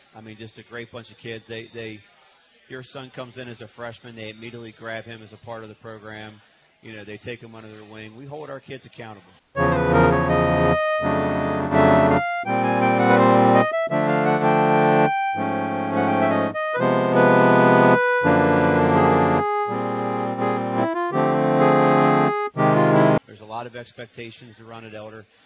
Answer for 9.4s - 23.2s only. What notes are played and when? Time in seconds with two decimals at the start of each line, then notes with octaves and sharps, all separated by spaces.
9.56 E2 C#3 F3 C#5
9.71 C5
9.76 B4
9.94 A#4
10.12 C#5
10.29 D#5
11.01 F2 C#3 F#3 A3 D4
11.74 E5
12.10 F5
12.46 A#2 G3 C4 G5
12.63 G#5
12.81 G5
12.99 F#5
13.09 B4
13.19 C5
13.54 D#5
13.72 E5
13.90 D3 F3 A3 D4 E5
14.08 F5
14.26 F#5
14.44 G5
15.35 G#2 F3 A3 C#4
15.96 F#5
16.07 G5
16.21 E5
16.30 D#5
16.54 D#5
16.74 B4
16.78 C3 F3 G#3 B3 C5
17.16 B4
18.23 F#2 D3 F3 A#3 D4
18.95 G#4
19.68 A#2 G3 C4
20.41 G#4
20.77 E4
20.94 F4
21.12 D3 F3 A3 C4 G4
21.60 G#4
22.56 C3 D#3 G#3 G4
22.75 F4
22.93 E4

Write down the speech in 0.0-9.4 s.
I mean, just a great bunch of kids. They they your son comes in as a freshman, they immediately grab him as a part of the program. You know, they take him under their wing. We hold our kids accountable.